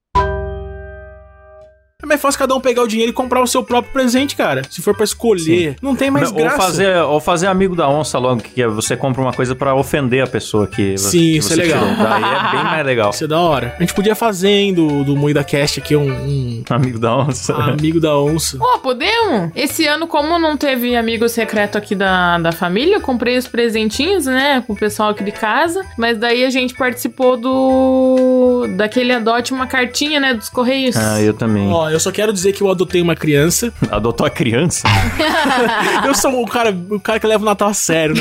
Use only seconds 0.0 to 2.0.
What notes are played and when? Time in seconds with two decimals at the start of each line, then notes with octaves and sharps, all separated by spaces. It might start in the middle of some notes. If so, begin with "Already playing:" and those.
0.15 C2 F2 G4 D#5 B5 G6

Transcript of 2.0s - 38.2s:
É mais fácil cada um pegar o dinheiro e comprar o seu próprio presente, cara. Se for pra escolher, não tem mais ou, graça. fazer, ou fazer amigo da onça logo, que é você compra uma coisa pra ofender a pessoa que Sim, que isso é legal. tirou. Daí é bem mais legal. Isso é da hora. A gente podia fazer, hein, do, do Moída Cast aqui, um, um Amigo da onça. amigo da onça. Ó, podemos? Esse ano, como não teve amigo secreto aqui da, da família, eu comprei os presentinhos, né, com o pessoal aqui de casa. Mas daí a gente participou do. daquele adote uma cartinha, né, dos Correios. Ah, eu também. Ó, eu só quero dizer que eu adotei uma criança. Adotou a criança? Eu sou o cara, o cara que leva o Natal a sério, né?